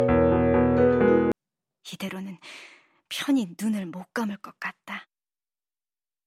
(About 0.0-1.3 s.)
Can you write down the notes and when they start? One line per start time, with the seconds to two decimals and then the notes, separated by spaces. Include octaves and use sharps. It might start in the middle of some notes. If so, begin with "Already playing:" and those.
Already playing: B2 A#4 C#5
0.08 E2
0.31 B2
0.54 B2
0.77 B3 G#4 B4
0.93 F#4 A#4
1.01 G#3
1.08 E4 G#4